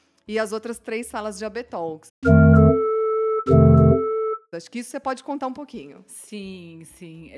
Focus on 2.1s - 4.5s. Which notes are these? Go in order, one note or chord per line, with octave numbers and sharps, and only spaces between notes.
F2 D#3 A3 A#4
A4
F2 C3 D#3 A3 A4
A4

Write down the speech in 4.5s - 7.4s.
Acho que isso você pode contar um pouquinho. Sim, sim.